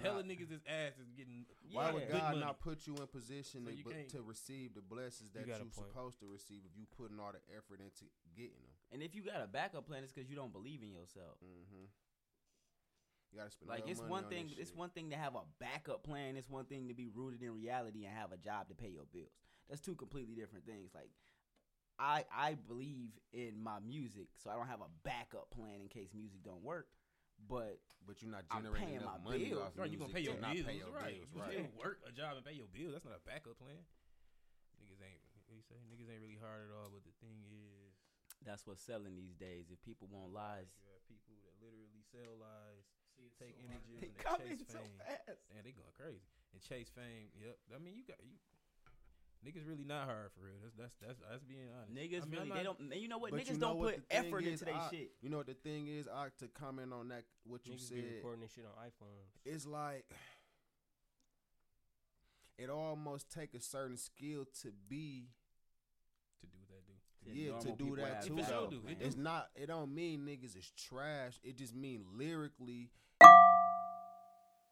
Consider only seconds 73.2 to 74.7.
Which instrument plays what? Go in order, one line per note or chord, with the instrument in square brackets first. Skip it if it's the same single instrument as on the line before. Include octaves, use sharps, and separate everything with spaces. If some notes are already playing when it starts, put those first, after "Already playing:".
[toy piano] F5 F#5 D6